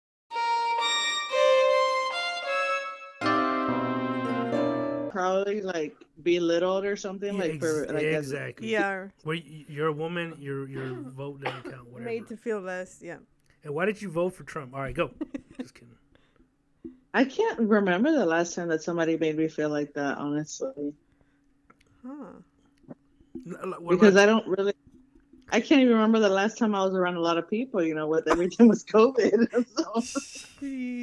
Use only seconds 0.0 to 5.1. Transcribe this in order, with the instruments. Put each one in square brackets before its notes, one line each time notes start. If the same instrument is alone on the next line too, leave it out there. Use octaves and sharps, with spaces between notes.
[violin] A#4
D6 A#6
C5 D5
C6
F5
C#5 E6
[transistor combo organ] C4 [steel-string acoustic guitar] D#4 G4 E5 [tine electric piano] D5 F5
[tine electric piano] B2
[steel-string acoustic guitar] A#3 D4 F4
[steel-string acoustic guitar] F2 E4 D5 [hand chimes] D4 A#4 C#5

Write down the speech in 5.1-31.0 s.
probably like belittled or something Yeah, like for ex- like as- exactly. Yeah, where you're a woman, your your vote doesn't count. Whatever. made to feel less. Yeah. And why did you vote for Trump? All right, go. Just kidding. I can't remember the last time that somebody made me feel like that, honestly. Huh. N- l- what Because about- I don't really I can't even remember the last time I was around a lot of people. You know, with everything was COVID. so.